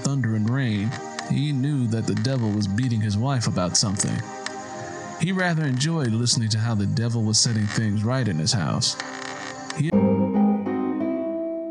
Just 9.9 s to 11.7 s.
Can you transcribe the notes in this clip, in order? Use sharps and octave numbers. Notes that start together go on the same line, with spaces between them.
F2 G#2 G3 C4 A#4
G#3 B4 G5
C4 D#4 F#4
E4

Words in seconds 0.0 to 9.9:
thunder and rain, he knew that the devil was beating his wife about something. He rather enjoyed listening to how the devil was setting things right in his house. He